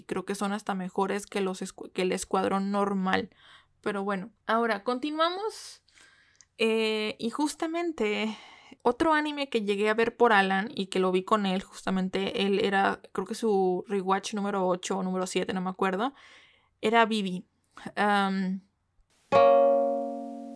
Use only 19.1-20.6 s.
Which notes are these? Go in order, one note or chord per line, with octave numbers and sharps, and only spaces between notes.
A#3 C#4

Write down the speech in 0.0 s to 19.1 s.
creo que son hasta mejores que, los que el escuadrón normal. Pero bueno, ahora continuamos. Eh, y justamente otro anime que llegué a ver por Alan y que lo vi con él, justamente él era, creo que su rewatch número 8 o número 7, no me acuerdo, era Bibi. Um,